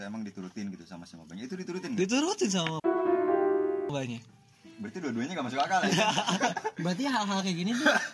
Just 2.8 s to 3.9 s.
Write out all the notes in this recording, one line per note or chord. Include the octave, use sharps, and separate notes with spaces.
E4 F#4
D#4 F4
F4 G4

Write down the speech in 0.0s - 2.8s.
emang diturutin gitu sama si mabanya itu diturutin nggak? diturutin sama